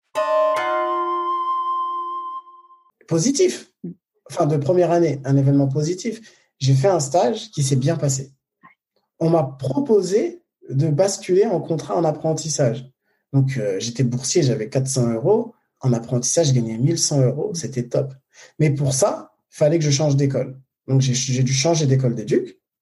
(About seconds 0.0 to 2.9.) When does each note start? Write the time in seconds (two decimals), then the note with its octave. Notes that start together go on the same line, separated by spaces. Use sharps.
0.15 D4 D#5 C6
0.56 D#4 F4 F#5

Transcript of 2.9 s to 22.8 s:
positif, enfin de première année, un événement positif. J'ai fait un stage qui s'est bien passé. On m'a proposé de basculer en contrat en apprentissage. Donc euh, j'étais boursier, j'avais 400 euros. En apprentissage, je gagnais 1100 euros, c'était top. Mais pour ça, fallait que je change d'école. Donc, j'ai dû changer d'école d'éduc.